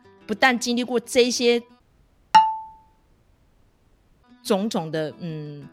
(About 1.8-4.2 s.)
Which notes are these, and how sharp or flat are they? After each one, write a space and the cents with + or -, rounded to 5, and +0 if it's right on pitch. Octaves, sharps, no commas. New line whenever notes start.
A5 +0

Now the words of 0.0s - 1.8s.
不但经历过这些